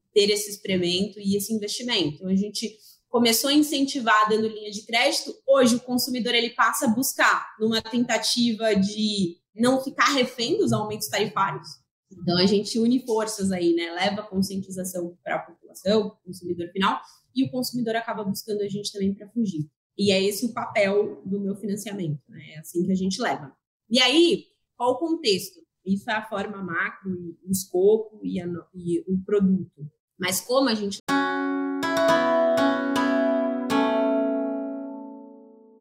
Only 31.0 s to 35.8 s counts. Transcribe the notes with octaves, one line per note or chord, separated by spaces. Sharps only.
C#4 F#4
E4
F#4
B3 E4
C#4 F#4
B3 E4
A3 C#4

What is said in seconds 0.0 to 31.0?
ter esse experimento e esse investimento. Então, a gente começou a incentivar dando linha de crédito, hoje o consumidor ele passa a buscar numa tentativa de não ficar refém dos aumentos tarifários. Então a gente une forças aí, né? Leva conscientização para a população, consumidor final, e o consumidor acaba buscando a gente também para fugir. E é esse o papel do meu financiamento, né? É assim que a gente leva. E aí, qual o contexto? Isso é a forma macro, o escopo e, a, e o produto. Mas como a gente